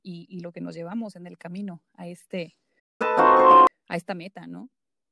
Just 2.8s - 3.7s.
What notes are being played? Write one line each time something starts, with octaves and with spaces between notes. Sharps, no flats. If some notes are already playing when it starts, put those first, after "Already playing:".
A4 B4 D#5 A5
C4 D#4 F4 F#4
C5 C#6
C#3 F4 D#5